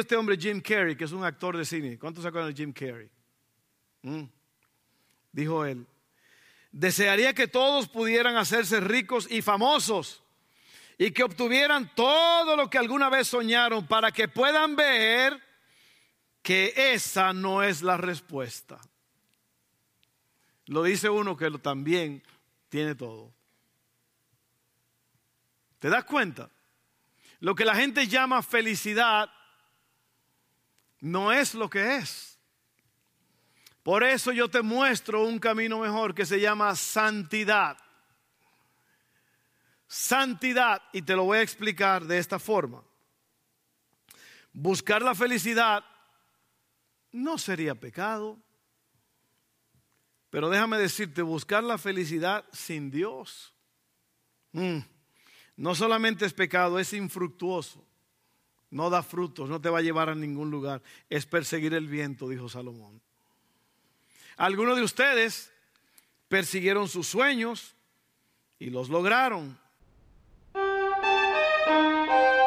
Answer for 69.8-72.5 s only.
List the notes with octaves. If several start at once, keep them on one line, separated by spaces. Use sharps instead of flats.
G4
G4 A5
D#5
D#4
C5 G5